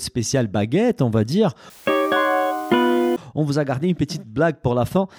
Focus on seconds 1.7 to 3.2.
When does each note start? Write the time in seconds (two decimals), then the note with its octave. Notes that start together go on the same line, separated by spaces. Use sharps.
1.87 D#4 G4 C#5 D6
2.12 C#5 F#5 C6
2.72 B3 F4 B4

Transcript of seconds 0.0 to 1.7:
spécial baguette, on va dire,